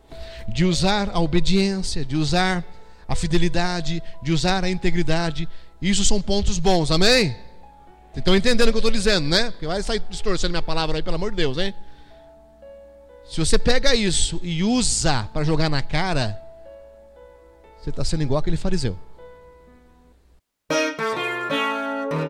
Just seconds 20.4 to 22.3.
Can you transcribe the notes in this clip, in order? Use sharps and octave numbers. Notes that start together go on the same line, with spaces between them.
C#4 D#4 A#4
A3
B2 F4
A3 C#4
D#2